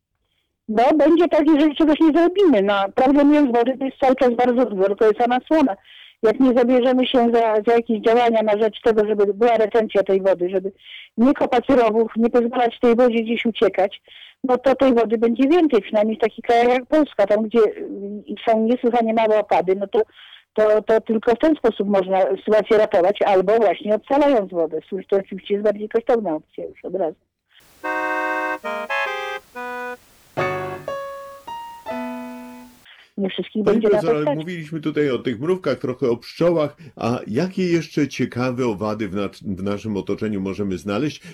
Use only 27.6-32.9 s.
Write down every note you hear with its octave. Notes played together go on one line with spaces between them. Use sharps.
D#4 F#4 C5
G#3 A#3 A#4 D#5
C#5 E5 G#5 A5 C6
G4 G#4 C5 C6 D6
B3 B4
G1 F#4 C#5 D#6 A6 C#7
C#5
A#5
B3 E5 A5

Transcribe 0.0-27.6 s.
No, będzie tak, jeżeli czegoś nie zrobimy. No, prawdę mówiąc, wody to jest cały czas bardzo dużo, tylko jest sama słona. Jak nie zabierzemy się za, za jakieś działania na rzecz tego, żeby była retencja tej wody, żeby nie kopać rowów, nie pozwalać tej wodzie gdzieś uciekać, no to tej wody będzie więcej, przynajmniej w takich krajach jak Polska, tam gdzie są niesłychanie małe opady, no to, to, to tylko w ten sposób można sytuację ratować, albo właśnie odsalając wodę. To oczywiście jest bardziej kosztowna opcja już od razu